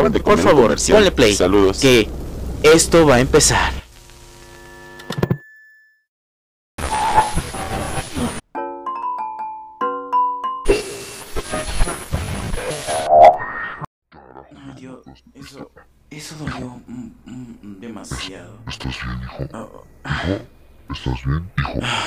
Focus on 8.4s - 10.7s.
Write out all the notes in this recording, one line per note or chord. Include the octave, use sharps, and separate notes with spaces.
C#4 F4 A#4 C#5 A5
C6
A#5
B5
A5
A5
C#4 F#4 B4 C6
B5
C6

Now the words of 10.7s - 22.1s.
Eso, eso dolió demasiado. ¿Estás bien, hijo? Ah, ¿Hijo? ¿Estás bien, hijo?